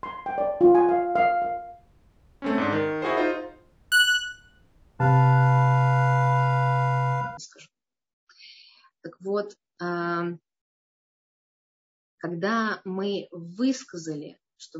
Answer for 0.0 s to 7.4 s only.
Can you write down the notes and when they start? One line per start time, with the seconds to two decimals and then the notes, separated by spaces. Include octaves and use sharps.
0.03 C6
0.26 G5
0.38 D5
0.61 F4
0.75 G#5
0.89 F5
1.16 F5
1.42 F5
2.42 A3 C4 C#4
2.58 G#2 D4
2.72 D#3
3.02 E4 F#4 G#4 C5
3.17 D#4 F4 C5
3.92 F#6
5.00 C3 B4 F5 A5